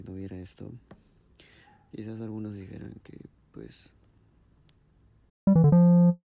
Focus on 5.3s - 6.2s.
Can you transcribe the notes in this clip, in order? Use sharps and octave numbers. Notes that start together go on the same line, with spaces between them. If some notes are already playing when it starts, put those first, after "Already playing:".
G3
E3
D3
F3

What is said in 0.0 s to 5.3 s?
no hubiera esto, quizás algunos dijeran que pues